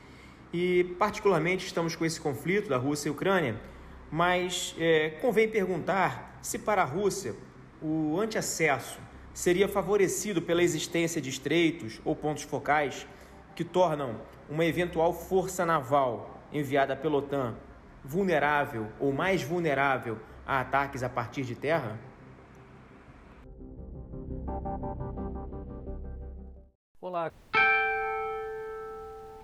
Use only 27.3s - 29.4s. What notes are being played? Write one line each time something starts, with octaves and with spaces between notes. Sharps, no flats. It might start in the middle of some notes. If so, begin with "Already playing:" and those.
A4 G5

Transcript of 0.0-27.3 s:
E, particularmente, estamos com esse conflito da Rússia e Ucrânia, mas é, convém perguntar se para a Rússia o anti-acesso seria favorecido pela existência de estreitos ou pontos focais que tornam uma eventual força naval enviada pela OTAN vulnerável ou mais vulnerável a ataques a partir de terra? Olá,